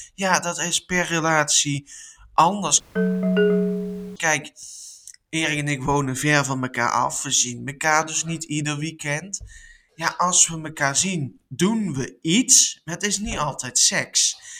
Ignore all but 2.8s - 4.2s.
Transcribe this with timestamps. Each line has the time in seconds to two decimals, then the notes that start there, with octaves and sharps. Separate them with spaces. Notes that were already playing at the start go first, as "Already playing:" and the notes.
2.95 F#3 A4
3.23 F#3
3.37 G#4
3.50 F#3